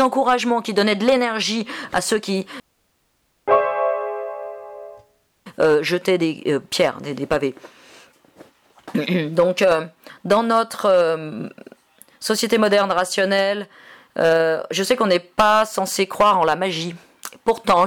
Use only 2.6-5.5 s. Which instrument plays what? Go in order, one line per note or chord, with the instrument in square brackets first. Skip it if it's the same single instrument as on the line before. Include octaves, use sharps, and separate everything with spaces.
[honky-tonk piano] G#4 C5 D5 E5 C#6